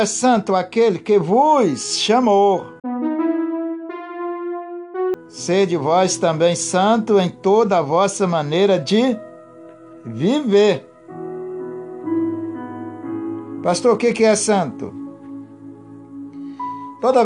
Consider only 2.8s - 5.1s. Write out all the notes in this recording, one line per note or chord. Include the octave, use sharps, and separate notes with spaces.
B3
D#4
E4
F4
F#4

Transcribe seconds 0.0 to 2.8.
é santo aquele que vos chamou,